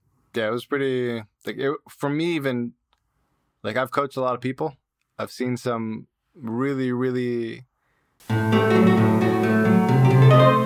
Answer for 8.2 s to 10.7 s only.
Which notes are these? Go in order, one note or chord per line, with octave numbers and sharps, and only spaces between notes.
A2
A3 G4
F#4
F#3
F#4
A2
A2 F#4
A3
F#3
C3
G4
C3
A4
A3 D#5
C5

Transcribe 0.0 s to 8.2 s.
yeah, it was pretty like it, for me. Even like I've coached a lot of people. I've seen some really, really